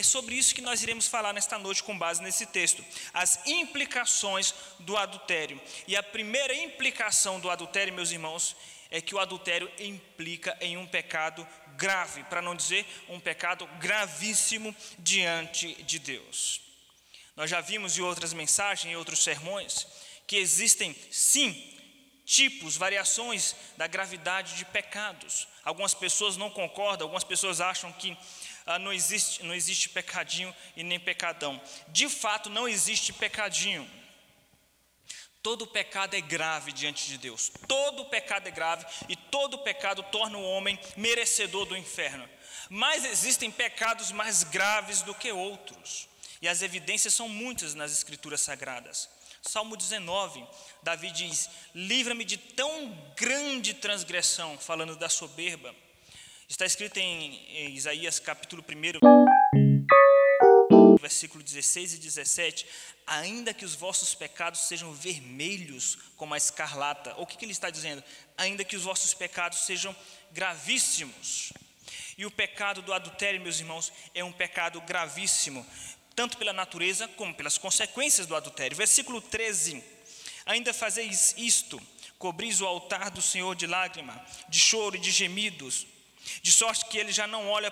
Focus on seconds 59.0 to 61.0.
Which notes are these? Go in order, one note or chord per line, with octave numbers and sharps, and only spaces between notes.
B3 D4 D5 G#5
G5 G#5
C#3 G#3
C#5 C#6 D#6 A6 B6
G4 A#4 F#5
G3 A#3 D#4 E4 G4 A4